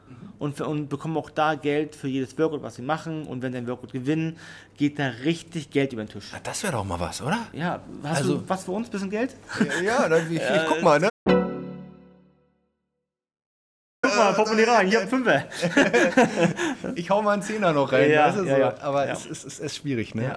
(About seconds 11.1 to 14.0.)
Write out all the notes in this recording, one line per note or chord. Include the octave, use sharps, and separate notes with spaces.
D2 D3 F#3 C4 B4 E6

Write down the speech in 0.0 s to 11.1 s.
und, und bekommen auch da Geld für jedes Workout, was sie machen. Und wenn sie ein Workout gewinnen, geht da richtig Geld über den Tisch. Na, das wäre doch mal was, oder? Ja, hast also, du was für uns? Bisschen Geld? Ja, ja dann, ich, ich, guck mal, ne?